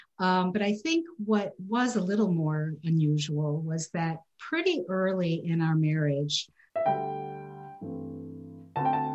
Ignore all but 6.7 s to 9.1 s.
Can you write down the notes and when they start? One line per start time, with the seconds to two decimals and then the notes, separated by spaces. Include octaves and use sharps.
6.76 E5
6.86 D2 D3 G3 G5
7.81 G2 E3 A3 C4
8.76 D2 D3 C4 A5
8.85 G5
8.93 A5